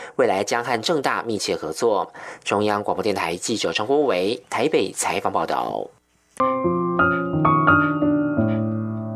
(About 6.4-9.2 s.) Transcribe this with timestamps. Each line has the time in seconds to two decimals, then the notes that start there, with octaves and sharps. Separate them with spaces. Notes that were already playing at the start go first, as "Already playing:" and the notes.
Already playing: C4 C6 D6
6.64 F3
6.99 C#4 D#6 F6
7.33 D#3
7.45 C#6 D#6
7.67 D4 D#6 F6
8.02 D4
8.37 A2